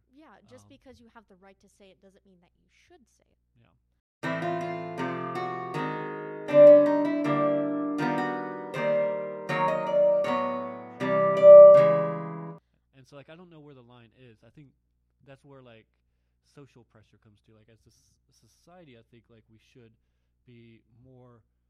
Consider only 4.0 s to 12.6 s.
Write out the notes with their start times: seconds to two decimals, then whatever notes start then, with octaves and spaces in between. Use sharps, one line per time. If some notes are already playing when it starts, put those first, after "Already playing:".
4.23 A2 E3 A3 C4 E4
4.42 F4
4.61 F4
4.98 C3 F3 A3
5.35 F#4
5.74 D#3 G#3 C4
6.48 D3 G3 C4 D4
6.67 C#4
6.86 D#4
7.05 E4
7.24 D3 G3 A#3 E4
7.98 D#3 G3 B3 F4
8.18 F#4
8.74 D#3 G3 A#3 C5
9.49 D#3 F#3 A#3 C#5
9.68 D#5
9.87 D5
10.24 A2 F#3 B3 C#5
11.00 C3 E3 G3
11.37 D5
11.74 C#3 E3 G#3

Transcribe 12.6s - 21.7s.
And so like I don't know where the line is. I think that's where like social pressure comes to. Like as a s- society, I think like we should be more